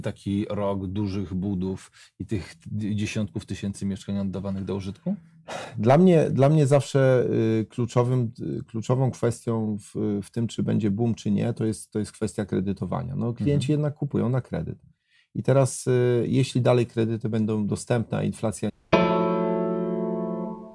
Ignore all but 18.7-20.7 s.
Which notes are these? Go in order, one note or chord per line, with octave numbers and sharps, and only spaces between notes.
F3 F#3 A3 E4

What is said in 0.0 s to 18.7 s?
taki rok dużych budów i tych dziesiątków tysięcy mieszkań oddawanych do użytku? Dla mnie, dla mnie zawsze y, kluczowym, y, kluczową kwestią w, w tym, czy będzie boom, czy nie, to jest, to jest kwestia kredytowania. No, klienci mhm. jednak kupują na kredyt. I teraz, y, jeśli dalej kredyty będą dostępne, a inflacja